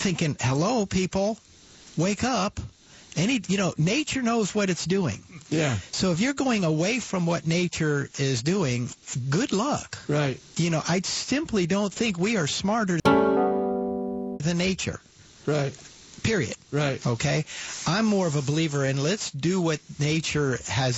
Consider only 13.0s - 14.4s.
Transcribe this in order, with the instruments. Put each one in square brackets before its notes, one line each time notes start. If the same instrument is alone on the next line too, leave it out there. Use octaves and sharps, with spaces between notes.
[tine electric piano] G3 [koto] A3 C#4
[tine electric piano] B3